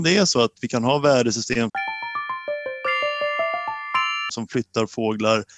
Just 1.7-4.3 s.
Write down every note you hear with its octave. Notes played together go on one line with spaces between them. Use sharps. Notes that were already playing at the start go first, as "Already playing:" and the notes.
G5 F6 A6 D7
A5
A#5
D6
C6
D5
C5
C5 D6 F6 A6 C7 F7
D5
D5
E5
F5
A5
C6 E6 A6 D7 F7